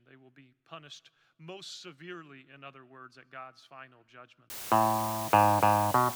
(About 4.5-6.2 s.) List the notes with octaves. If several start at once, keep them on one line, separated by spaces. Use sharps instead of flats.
A2
G#2
G#2
B2